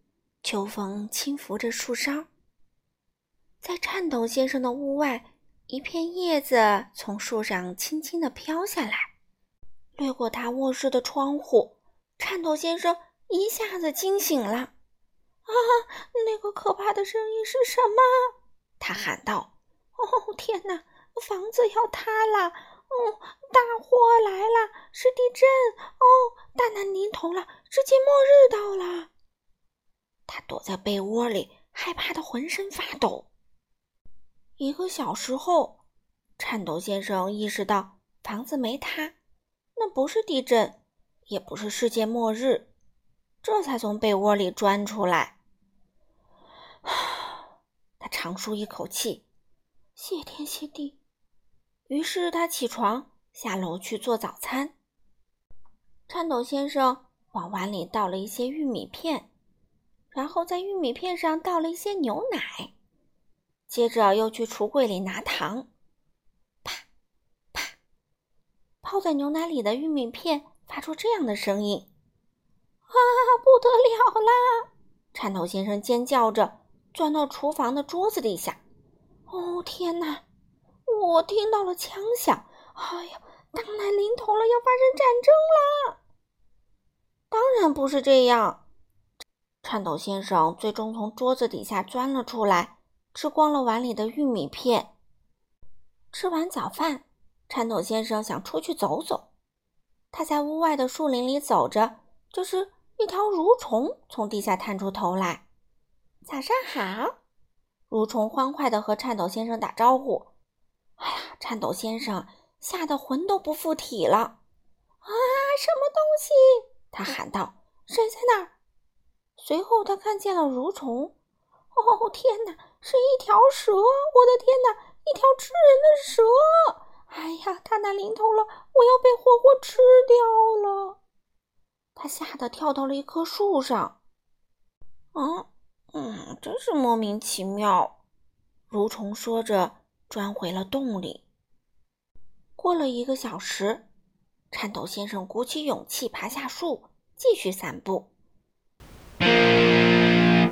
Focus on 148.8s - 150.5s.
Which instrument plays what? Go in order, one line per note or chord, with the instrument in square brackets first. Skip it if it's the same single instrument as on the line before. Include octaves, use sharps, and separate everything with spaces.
[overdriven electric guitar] F3 A#3